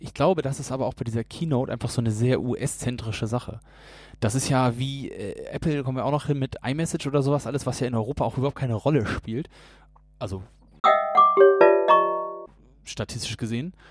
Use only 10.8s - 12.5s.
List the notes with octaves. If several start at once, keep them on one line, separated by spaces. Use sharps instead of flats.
D#5 E5 F#5 G5 D#6 E6
F#5 D6
G4 C#5
F4 B4 D5 E5 A5
D#5 A#5 C#6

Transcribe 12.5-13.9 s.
statistisch gesehen.